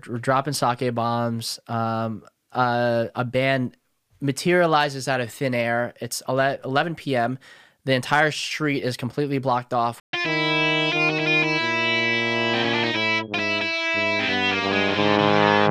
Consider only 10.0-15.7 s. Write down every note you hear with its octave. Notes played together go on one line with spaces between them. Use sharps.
F4
D#3 E4
D#3 F4
F#4
E4
F4
E4
A#2
C4
C#4
D4
D#4
A2 E4
G#2
F4
E4
E4
G#2
C4
G2 B3
A#3
G2
G#3
D#3
G#2 D3
D3
D#3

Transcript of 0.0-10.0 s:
We're dropping sake bombs. Um, uh, a band materializes out of thin air. It's 11 p.m. The entire street is completely blocked off.